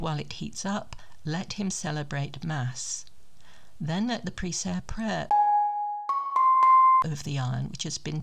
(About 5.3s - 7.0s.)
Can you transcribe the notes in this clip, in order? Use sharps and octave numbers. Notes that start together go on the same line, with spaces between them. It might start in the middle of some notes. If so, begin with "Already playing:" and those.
G#5
C#6
C6
C6